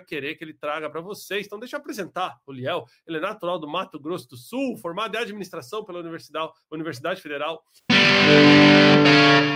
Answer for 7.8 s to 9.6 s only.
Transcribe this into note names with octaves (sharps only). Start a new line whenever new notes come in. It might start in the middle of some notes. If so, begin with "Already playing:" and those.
G3 B3
D3
C#5 F5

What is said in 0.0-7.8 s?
querer que ele traga para vocês. Então, deixa eu apresentar o Liel. Ele é natural do Mato Grosso do Sul, formado em administração pela Universidade, Universidade Federal